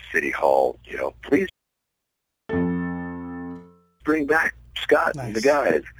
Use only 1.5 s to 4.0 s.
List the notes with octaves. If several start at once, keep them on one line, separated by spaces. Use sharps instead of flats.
F2 A4